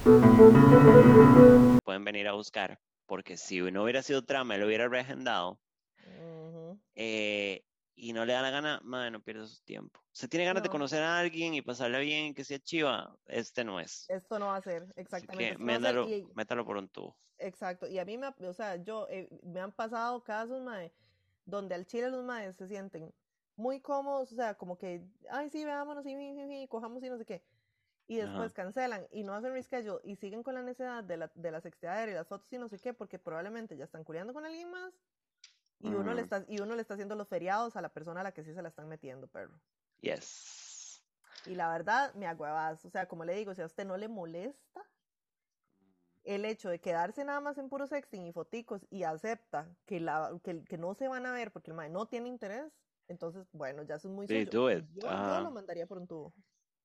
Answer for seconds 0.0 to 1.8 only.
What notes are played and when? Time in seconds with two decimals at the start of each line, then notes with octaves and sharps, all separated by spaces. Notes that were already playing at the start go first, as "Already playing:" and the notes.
0.06 B2 A4
0.23 A2
0.38 A2 A4
0.55 C#3
0.71 D3 B4
0.84 A2 A4
0.93 B4
1.03 B2
1.14 A4
1.20 C#3
1.36 B2 B4